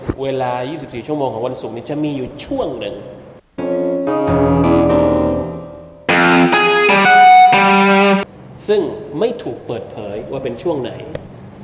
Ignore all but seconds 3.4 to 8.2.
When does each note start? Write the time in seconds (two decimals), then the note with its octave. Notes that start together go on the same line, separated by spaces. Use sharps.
3.58 F2 C#4
4.07 C#3 D#4
4.27 E1
4.64 E2 D5
4.89 D#2 C4
6.09 F2
6.54 G#4
6.89 G3
7.05 F#5
7.54 G3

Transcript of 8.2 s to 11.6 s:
ซึ่งไม่ถูกเปิดเผยว่าเป็นช่วงไหน